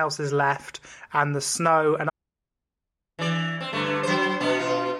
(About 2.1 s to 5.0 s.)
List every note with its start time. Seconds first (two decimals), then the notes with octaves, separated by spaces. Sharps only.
3.19 E3 D5
3.61 C4
3.73 G2 D3 A3
4.03 F#3 C5
4.40 B2 B3 D4
4.59 B2 F4